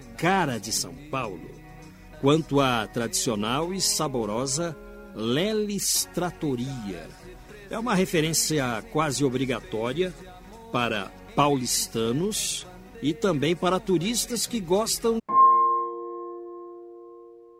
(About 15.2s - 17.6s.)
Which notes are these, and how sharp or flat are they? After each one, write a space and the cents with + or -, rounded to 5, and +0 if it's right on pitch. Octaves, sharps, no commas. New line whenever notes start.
F4 +0 A#4 +0 C6 +25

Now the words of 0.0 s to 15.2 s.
cara de São Paulo, quanto a tradicional e saborosa Lelis Tratoria. É uma referência quase obrigatória para paulistanos e também para turistas que gostam